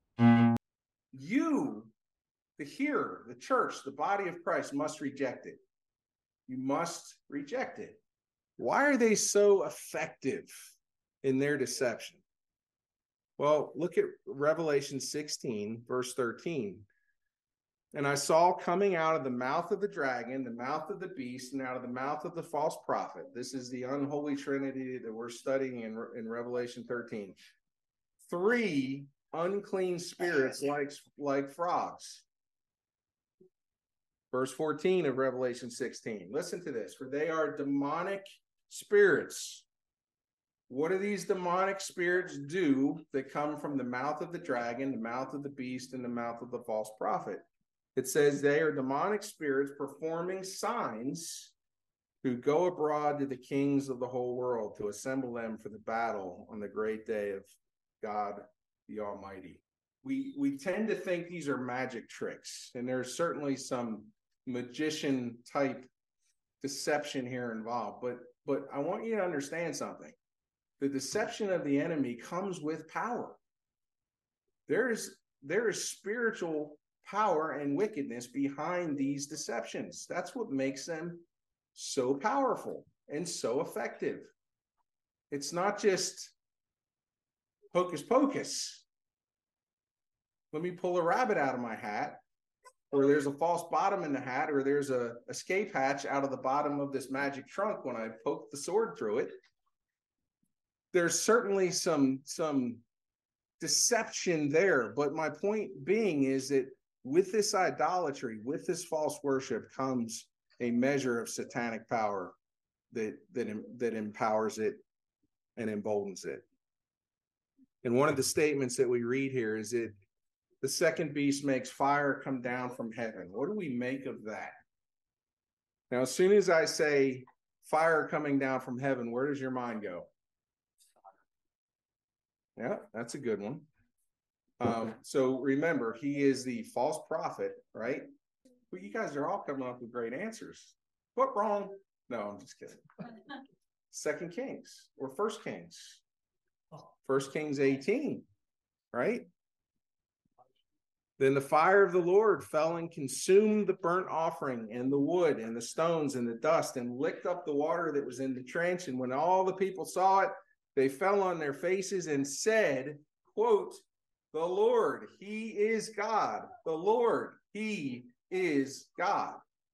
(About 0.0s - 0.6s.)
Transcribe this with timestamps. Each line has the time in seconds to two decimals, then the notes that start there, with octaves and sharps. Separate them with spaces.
0.19 A#2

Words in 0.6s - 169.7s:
you, the hearer, the church, the body of Christ, must reject it. You must reject it. Why are they so effective in their deception? Well, look at Revelation 16, verse 13. And I saw coming out of the mouth of the dragon, the mouth of the beast, and out of the mouth of the false prophet. This is the unholy trinity that we're studying in, in Revelation 13. Three unclean spirits like like frogs. Verse 14 of Revelation 16. Listen to this, for they are demonic spirits. What do these demonic spirits do that come from the mouth of the dragon, the mouth of the beast, and the mouth of the false prophet? It says they are demonic spirits performing signs who go abroad to the kings of the whole world to assemble them for the battle on the great day of God the Almighty. We we tend to think these are magic tricks, and there's certainly some magician type deception here involved. But but I want you to understand something. The deception of the enemy comes with power. There is there is spiritual power and wickedness behind these deceptions. That's what makes them so powerful and so effective. It's not just hocus pocus. Let me pull a rabbit out of my hat, or there's a false bottom in the hat, or there's a escape hatch out of the bottom of this magic trunk when I poke the sword through it. There's certainly some some deception there, but my point being is that with this idolatry, with this false worship comes a measure of satanic power that that that empowers it and emboldens it. And one of the statements that we read here is that the second beast makes fire come down from heaven. What do we make of that? Now, as soon as I say fire coming down from heaven, where does your mind go? Yeah, that's a good one. Um, so remember, he is the false prophet, right? Well, you guys are all coming up with great answers. What wrong? No, I'm just kidding. Second Kings or First Kings. First Kings 18, right? Then the fire of the Lord fell and consumed the burnt offering and the wood and the stones and the dust and licked up the water that was in the trench. And when all the people saw it, they fell on their faces and said, quote, the Lord, He is God. The Lord, He is God.